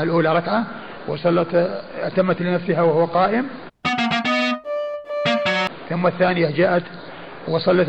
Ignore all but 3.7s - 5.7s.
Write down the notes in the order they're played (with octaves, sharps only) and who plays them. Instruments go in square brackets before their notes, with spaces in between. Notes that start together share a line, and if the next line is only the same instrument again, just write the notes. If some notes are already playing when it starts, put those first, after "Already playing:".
[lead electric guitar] B3 [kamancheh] F#5
[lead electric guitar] A#3
A#3
[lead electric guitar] B3 [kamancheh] D#5
[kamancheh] D5
D5
[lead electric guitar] A#3
F#3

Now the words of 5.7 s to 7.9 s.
ثم الثانية جاءت وصلت